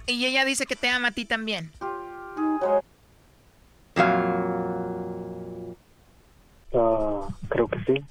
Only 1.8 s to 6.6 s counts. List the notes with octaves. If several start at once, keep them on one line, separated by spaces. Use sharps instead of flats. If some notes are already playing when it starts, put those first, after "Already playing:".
F4 G4
D#4 G#4
F#3 G#3 C5 C#5
F2 A#2 F#3 F5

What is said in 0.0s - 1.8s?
Y ella dice que te ama a ti también.